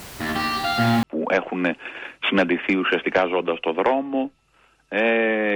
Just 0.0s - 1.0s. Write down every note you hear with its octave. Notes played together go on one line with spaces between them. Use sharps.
D#2
G4
F5
A#2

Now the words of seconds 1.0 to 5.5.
που έχουν συναντηθεί ουσιαστικά ζώντας στο δρόμο, ε,